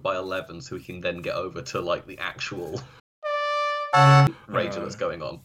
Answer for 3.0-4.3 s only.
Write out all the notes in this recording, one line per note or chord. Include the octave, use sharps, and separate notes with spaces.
D5
C#3 C#5 F#5 A5 E6